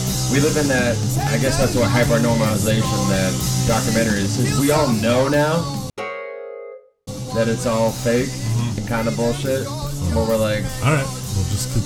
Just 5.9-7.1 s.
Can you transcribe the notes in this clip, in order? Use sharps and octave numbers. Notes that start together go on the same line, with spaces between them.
G#4 A#4 C5 C#5 E5 F#5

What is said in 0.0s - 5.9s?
we live in that. I guess that's what HyperNormalisation that documentary is. is We all know now